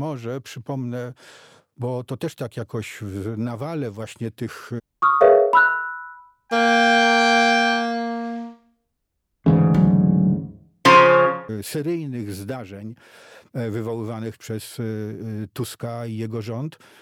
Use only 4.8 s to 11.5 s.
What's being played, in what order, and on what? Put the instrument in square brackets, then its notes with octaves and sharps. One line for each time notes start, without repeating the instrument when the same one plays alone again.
[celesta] C#6 D#6 F6
G#4 A#4 B4 C#5 E5 F5
B5 E6 F#6
[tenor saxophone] A#3 [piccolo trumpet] G5
[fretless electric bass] D2 G#2 C#3 [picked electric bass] E3
[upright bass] F#3
[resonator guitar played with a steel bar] C#3 F3 C#4 C5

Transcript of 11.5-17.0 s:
e, seryjnych zdarzeń e, wywoływanych przez e, Tuska i jego rząd